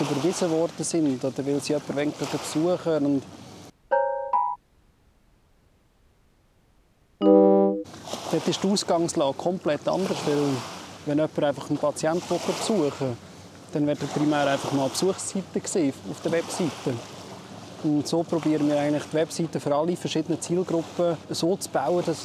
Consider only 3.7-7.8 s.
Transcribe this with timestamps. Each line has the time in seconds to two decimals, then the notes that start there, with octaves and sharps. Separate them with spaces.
3.91 C5 C#5 G#5 A#5 G6
4.33 G#5 A#5 B5
7.22 G3 D#4 B4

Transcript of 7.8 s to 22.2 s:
dort ist die Ausgangslage komplett anders, weil wenn jemand einfach einen Patienten besuchen dann wird er primär einfach mal Besuchsseite gesehen auf der Webseite. Und so probieren wir eigentlich die Webseite für alle verschiedenen Zielgruppen so zu bauen, dass